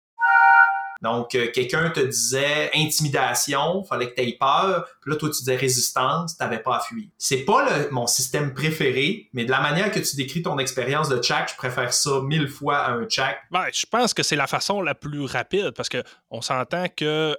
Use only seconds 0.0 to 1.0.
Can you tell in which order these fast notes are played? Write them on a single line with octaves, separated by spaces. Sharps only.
A#5 F#6 G5 F6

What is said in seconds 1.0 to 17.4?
Donc, euh, quelqu'un te disait intimidation, fallait que tu aies peur, puis là, toi, tu disais résistance, t'avais pas à fuir. C'est pas le, mon système préféré, mais de la manière que tu décris ton expérience de chat, je préfère ça mille fois à un chat. Ben, je pense que c'est la façon la plus rapide, parce que on s'entend que